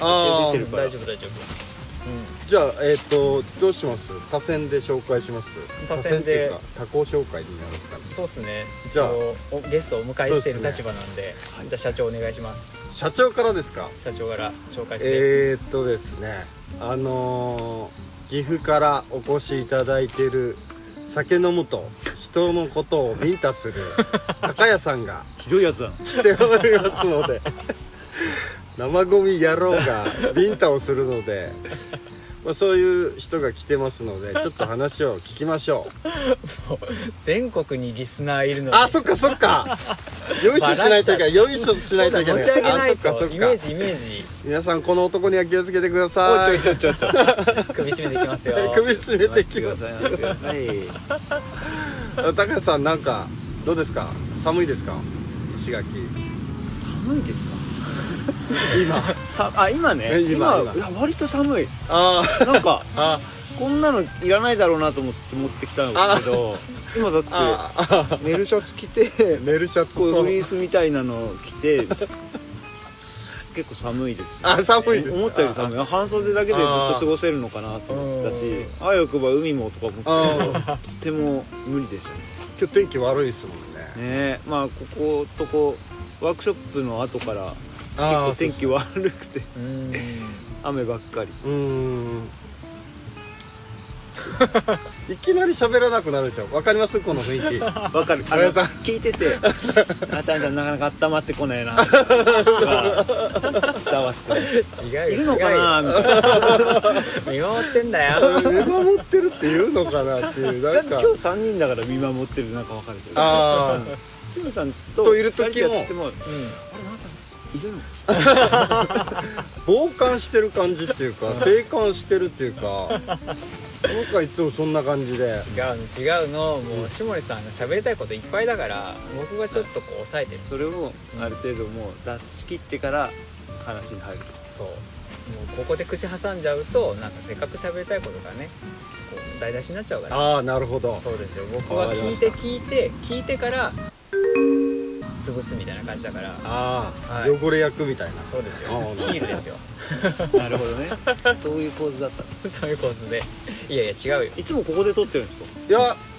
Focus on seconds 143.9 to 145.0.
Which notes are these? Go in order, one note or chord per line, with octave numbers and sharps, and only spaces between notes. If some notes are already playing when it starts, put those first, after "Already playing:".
G4
A#4
C#4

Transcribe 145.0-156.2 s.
潰すみたいな感じだから。ああ、はい。汚れ役みたいな。そうですよ。ヒールですよ。なるほどね。そういう構図だった。そういう構図で。いやいや違うよ。いつもここで撮ってるんですか？いや